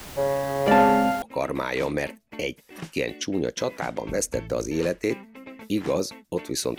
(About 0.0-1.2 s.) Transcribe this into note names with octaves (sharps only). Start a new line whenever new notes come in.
C#3
G#3 C4 D5 F5 A5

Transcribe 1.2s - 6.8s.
a karmája, mert egy ilyen csúnya csatában vesztette az életét, igaz, ott viszont